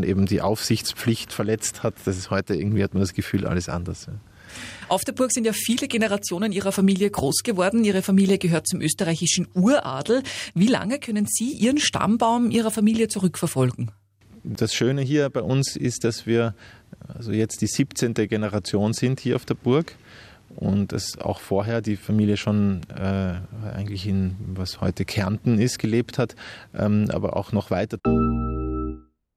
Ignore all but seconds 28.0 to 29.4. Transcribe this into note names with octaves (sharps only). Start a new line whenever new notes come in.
B1 A#3 D#4 G4 E6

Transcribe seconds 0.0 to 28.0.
eben die Aufsichtspflicht verletzt hat. Das ist heute irgendwie hat man das Gefühl alles anders. Ja. Auf der Burg sind ja viele Generationen Ihrer Familie groß geworden. Ihre Familie gehört zum österreichischen Uradel. Wie lange können Sie Ihren Stammbaum Ihrer Familie zurückverfolgen? Das Schöne hier bei uns ist, dass wir also jetzt die 17. Generation sind hier auf der Burg und dass auch vorher die Familie schon äh, eigentlich in was heute Kärnten ist gelebt hat, ähm, aber auch noch weiter